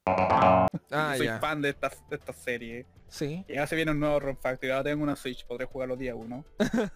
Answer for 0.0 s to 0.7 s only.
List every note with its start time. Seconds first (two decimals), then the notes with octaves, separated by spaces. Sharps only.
0.07 F#2
0.18 F#2
0.30 F2 A2
0.37 C3
0.42 F#2 A#2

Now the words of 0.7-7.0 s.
Ah, Soy fan de esta, de esta serie. Sí. Y ahora se viene un nuevo Run Factory. Ahora tengo una Switch, podré jugarlo día uno.